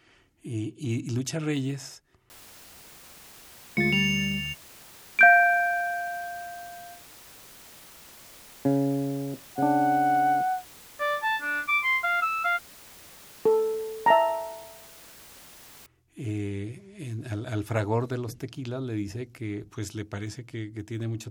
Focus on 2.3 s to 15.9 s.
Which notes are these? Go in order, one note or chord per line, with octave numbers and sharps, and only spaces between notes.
D2 G#3 F4 A6 C#7
G3 F7
F5 G6 D7
C#3
C#3 D4 F#5
D5
A5
D4
D6
C6
F5
E6
F5
A4
E5 A5 A#5